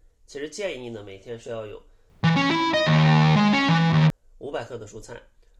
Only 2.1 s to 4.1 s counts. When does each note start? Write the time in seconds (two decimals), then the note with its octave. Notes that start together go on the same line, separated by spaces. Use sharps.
2.24 E3
2.36 C#4
2.51 E4
2.74 D#5
2.86 D#2
3.36 G#3
3.52 C#4
3.69 E3
3.93 D#2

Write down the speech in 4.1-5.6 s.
五百克的蔬菜。